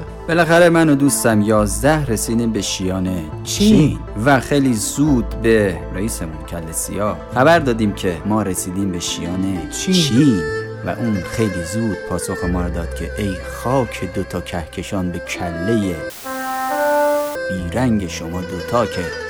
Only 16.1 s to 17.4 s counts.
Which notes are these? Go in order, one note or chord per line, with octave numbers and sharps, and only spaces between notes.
C4
D4